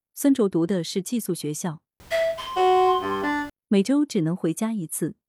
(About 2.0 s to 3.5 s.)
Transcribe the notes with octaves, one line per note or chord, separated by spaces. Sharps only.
E5
C6
F#4
G2
D4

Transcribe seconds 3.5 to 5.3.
每周只能回家一次。